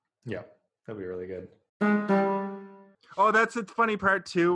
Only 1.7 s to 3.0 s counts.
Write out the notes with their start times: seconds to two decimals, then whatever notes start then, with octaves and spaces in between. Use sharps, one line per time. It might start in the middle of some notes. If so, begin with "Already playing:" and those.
1.81 G#3
2.09 G3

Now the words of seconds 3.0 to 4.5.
Oh, that's a funny part too.